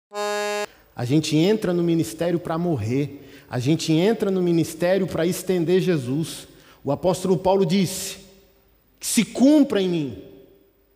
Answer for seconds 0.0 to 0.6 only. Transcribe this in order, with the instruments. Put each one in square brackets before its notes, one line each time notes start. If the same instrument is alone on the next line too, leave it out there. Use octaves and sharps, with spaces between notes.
[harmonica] G#3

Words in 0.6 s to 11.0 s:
A gente entra no ministério para morrer. A gente entra no ministério para estender Jesus. O apóstolo Paulo disse: que se cumpra em mim